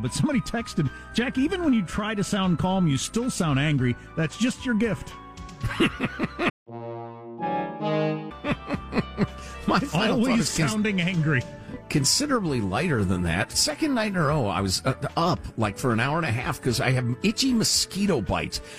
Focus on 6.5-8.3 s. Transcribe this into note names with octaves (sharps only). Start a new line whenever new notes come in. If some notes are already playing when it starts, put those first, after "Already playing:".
A#2
D2 E3 F#3 G3 G#5
D#3 G#3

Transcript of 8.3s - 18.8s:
My final Always is cons- sounding angry. considerably lighter than that. Second night in a row, I was uh, up like for an hour and a half because I have itchy mosquito bites.